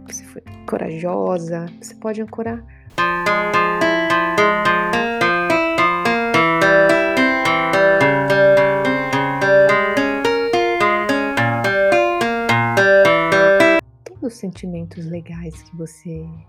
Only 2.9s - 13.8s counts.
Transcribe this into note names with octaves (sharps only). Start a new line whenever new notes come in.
F3
G#3
F3
E4
F3
G#3
F3
A#3
F3
E4
F3
A#3
E3
G3
E4
C4
E3
G3
C#3
G3
C#3
C4
C#3
G3
G#3
C#4
A#4
F4
G#3
C#4
A#2
G3
F4
A#3
A#2
G3
E3
G3
E4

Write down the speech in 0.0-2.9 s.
Você foi corajosa. Você pode ancorar